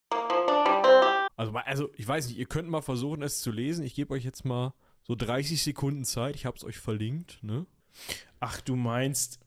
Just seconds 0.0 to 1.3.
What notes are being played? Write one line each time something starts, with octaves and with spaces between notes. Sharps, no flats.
A#3
F3
D4
G3
C4
G4